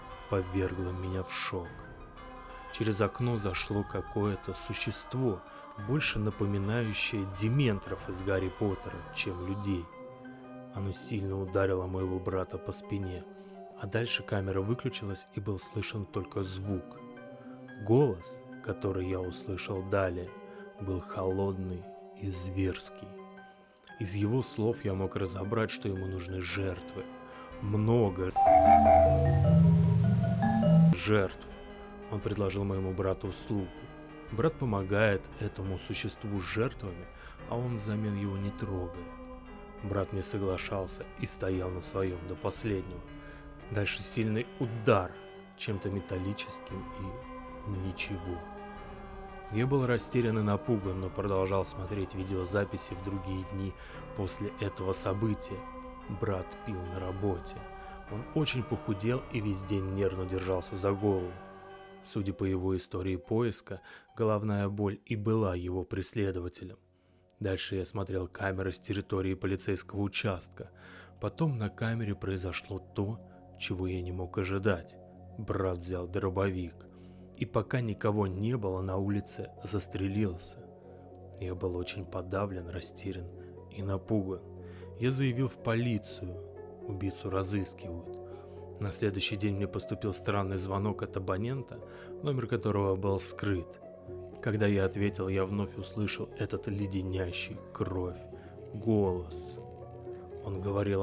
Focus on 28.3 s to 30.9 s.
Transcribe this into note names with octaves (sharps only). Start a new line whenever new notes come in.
G5
E2 E5 F#5
A3 F5 G5
E2 E5 F#5
C#3
G2
E3
A#2
A#2
F#3
F#3
A3
E3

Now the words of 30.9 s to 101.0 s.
жертв. Он предложил моему брату услугу. Брат помогает этому существу жертвами, а он взамен его не трогает. Брат не соглашался и стоял на своем до последнего. Дальше сильный удар чем-то металлическим и ничего. Я был растерян и напуган, но продолжал смотреть видеозаписи в другие дни после этого события. Брат пил на работе. Он очень похудел и весь день нервно держался за голову. Судя по его истории поиска, головная боль и была его преследователем. Дальше я смотрел камеры с территории полицейского участка. Потом на камере произошло то, чего я не мог ожидать. Брат взял дробовик и пока никого не было на улице, застрелился. Я был очень подавлен, растерян и напуган. Я заявил в полицию. Убийцу разыскивают. На следующий день мне поступил странный звонок от абонента, номер которого был скрыт. Когда я ответил, я вновь услышал этот леденящий кровь голос. Он говорил